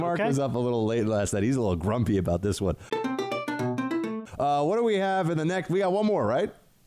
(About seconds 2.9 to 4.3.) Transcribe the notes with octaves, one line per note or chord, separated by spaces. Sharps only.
A4
C4
G4
D5
D4
B2
C4
E4
A3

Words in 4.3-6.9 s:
Uh, what do we have in the next? We got one more, right?